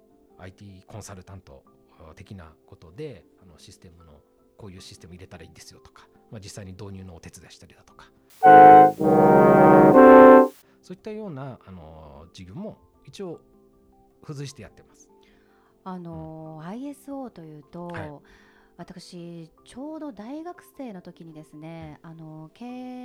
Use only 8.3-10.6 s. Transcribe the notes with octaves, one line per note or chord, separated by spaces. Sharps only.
G#1 D#3 A4 C5 F#5
C#2 D#3 F#3
C4 D4 F#4 G4 A4 C5